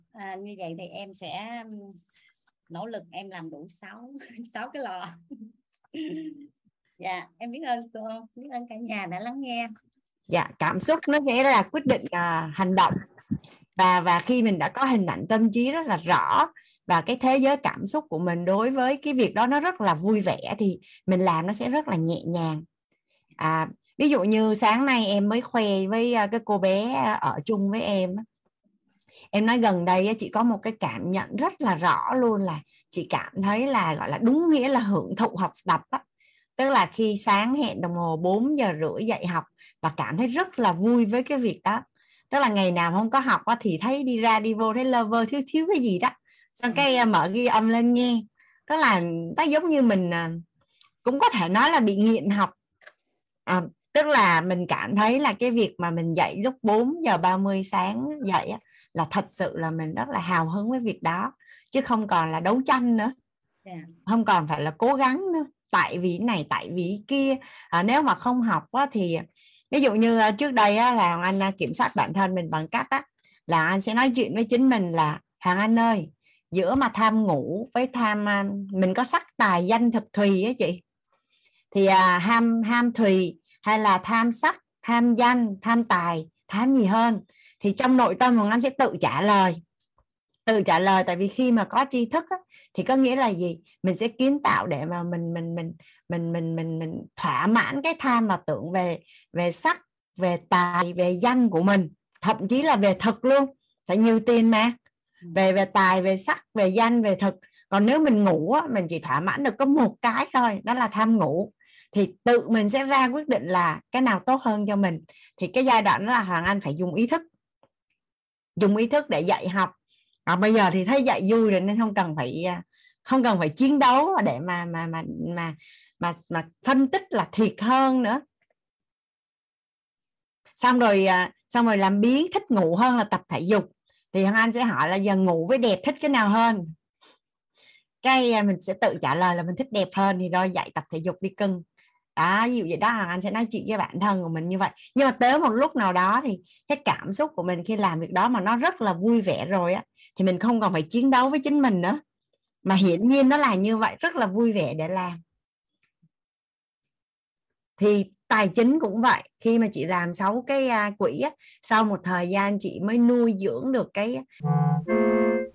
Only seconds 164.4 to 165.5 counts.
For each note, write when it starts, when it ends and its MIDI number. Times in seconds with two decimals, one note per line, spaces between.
164.41 164.76 50
164.41 164.76 52
164.88 165.42 57
164.88 165.42 58
164.88 165.42 65
164.88 165.42 68
164.88 165.42 72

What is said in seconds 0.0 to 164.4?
À, như vậy thì em sẽ nỗ lực em làm đủ 6 sáu cái lò. Dạ em biết ơn cô. Biết ơn cả nhà đã lắng nghe. Dạ cảm xúc nó sẽ là quyết định uh, hành động và và khi mình đã có hình ảnh tâm trí rất là rõ và cái thế giới cảm xúc của mình đối với cái việc đó nó rất là vui vẻ thì mình làm nó sẽ rất là nhẹ nhàng. À, ví dụ như sáng nay em mới khoe với à, cái cô bé à, ở chung với em em nói gần đây chị có một cái cảm nhận rất là rõ luôn là chị cảm thấy là gọi là đúng nghĩa là hưởng thụ học tập á. Tức là khi sáng hẹn đồng hồ 4 giờ rưỡi dạy học và cảm thấy rất là vui với cái việc đó tức là ngày nào không có học á, thì thấy đi ra đi vô thấy lơ vơ thiếu thiếu cái gì đó. Xong cái à, mở ghi âm lên nghe. Tức là nó giống như mình à, cũng có thể nói là bị nghiện học. À, tức là mình cảm thấy là cái việc mà mình dậy lúc 4 giờ 30 sáng dậy á, là thật sự là mình rất là hào hứng với việc đó. Chứ không còn là đấu tranh nữa. Yeah. Dạ. không còn phải là cố gắng nữa. Tại vì này tại vì kia. À, nếu mà không học á, thì ví dụ như ờ, trước đây á, là anh ờ, kiểm soát bản thân mình bằng cách á, là anh sẽ nói chuyện với chính mình là hoàng anh ơi giữa mà tham ngủ với tham ờ, mình có sắc tài danh thực thùy á chị. Thì à, ham ham thùy hay là tham sắc tham danh tham tài tham gì hơn? Thì trong nội tâm hoàng anh sẽ tự trả lời. Tự trả lời tại vì khi mà có tri thức á, thì có nghĩa là gì? Mình sẽ kiến tạo để mà mình mình mình mình mình mình mình thỏa mãn cái tham mà tưởng về về sắc về tài về danh của mình thậm chí là về thực luôn. Phải nhiều tiền mà. Về về tài về sắc về danh về thực. Còn nếu mình ngủ á, mình chỉ thỏa mãn được có một cái thôi đó là tham ngủ. Thì tự mình sẽ ra quyết định là cái nào tốt hơn cho mình. Thì cái giai đoạn đó là hoàng anh phải dùng ý thức. Dùng ý thức để dạy học à, bây giờ thì thấy dạy vui rồi nên không cần phải à, không cần phải chiến đấu để mà mà mà mà mà mà phân tích là thiệt hơn nữa. Xong rồi à, xong rồi làm biến thích ngủ hơn là tập thể dục. Thì hằng anh sẽ hỏi là giờ ngủ với đẹp thích cái nào hơn? Cái à, mình sẽ tự trả lời là mình thích đẹp hơn thì rồi dạy tập thể dục đi cưng đó ví dụ vậy đó hoàng anh sẽ nói chuyện với bản thân của mình như vậy. Nhưng mà tới một lúc nào đó thì cái cảm xúc của mình khi làm việc đó mà nó rất là vui vẻ rồi á thì mình không còn phải chiến đấu với chính mình nữa. Mà hiển nhiên nó là như vậy rất là vui vẻ để làm. Thì tài chính cũng vậy khi mà chị làm sáu cái quỹ á, sau một thời gian chị mới nuôi dưỡng được cái